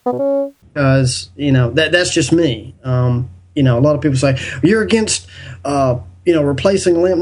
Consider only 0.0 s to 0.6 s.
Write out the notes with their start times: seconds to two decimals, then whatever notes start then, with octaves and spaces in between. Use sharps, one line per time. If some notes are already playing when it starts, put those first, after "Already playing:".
0.06 B3
0.13 B2
0.19 C#4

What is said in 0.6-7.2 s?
Because, you know, that that's just me. Um, you know, a lot of people say, you're against, uh, you know, replacing a limb.